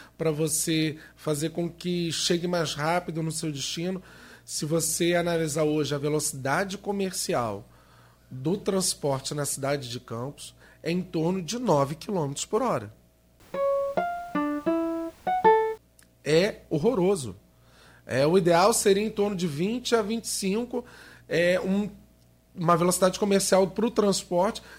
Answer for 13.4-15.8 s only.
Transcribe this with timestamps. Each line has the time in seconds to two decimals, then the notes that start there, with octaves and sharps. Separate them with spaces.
13.54 C#5
13.97 F5
14.35 D4
14.66 E4
15.27 F#5
15.44 A4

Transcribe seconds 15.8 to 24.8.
É horroroso. É, o ideal seria em torno de 20 a 25, é, um, uma velocidade comercial para o transporte